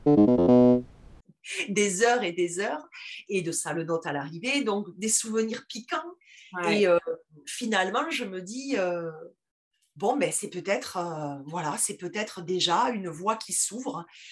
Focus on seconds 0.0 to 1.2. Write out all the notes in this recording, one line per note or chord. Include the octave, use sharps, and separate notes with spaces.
D3
G#2
B2
F2
B2